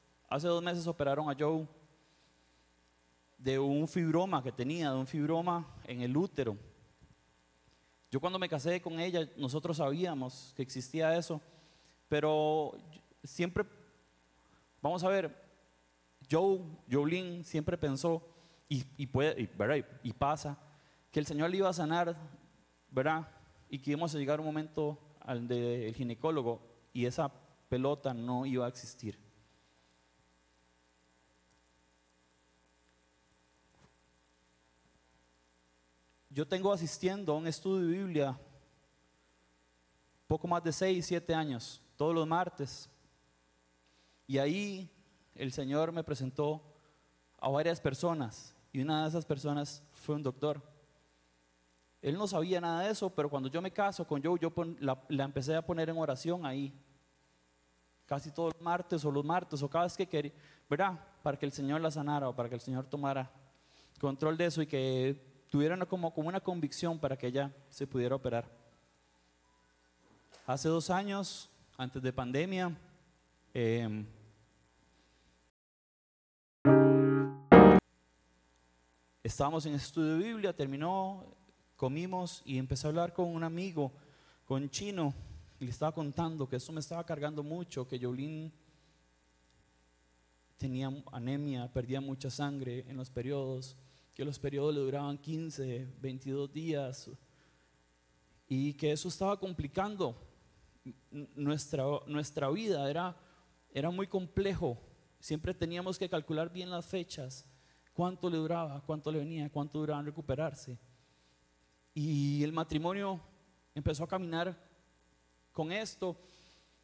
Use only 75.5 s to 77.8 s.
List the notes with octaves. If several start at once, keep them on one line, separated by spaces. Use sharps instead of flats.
C#3 D#4 G4
D2 F#3 G3 A#3 D#4